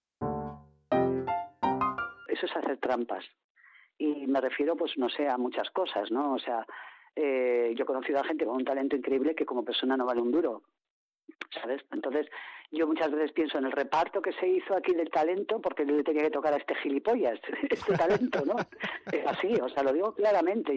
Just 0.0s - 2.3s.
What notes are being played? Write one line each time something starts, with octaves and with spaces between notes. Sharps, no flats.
D#2 D3 A3
F2 C3 G3 D#5 G5
F5 A5
C2 C3 G3 G5 A#5
C6 D#6
D6 F6